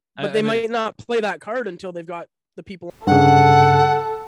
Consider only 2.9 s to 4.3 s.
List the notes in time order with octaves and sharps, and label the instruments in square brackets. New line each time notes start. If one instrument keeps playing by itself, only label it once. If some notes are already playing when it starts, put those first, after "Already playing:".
[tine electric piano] G2 C#3 [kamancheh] A4 [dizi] F#5